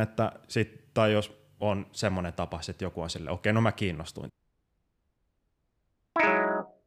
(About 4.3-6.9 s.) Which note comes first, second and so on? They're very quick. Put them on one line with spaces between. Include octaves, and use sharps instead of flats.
E4 D#4 G#3 F#3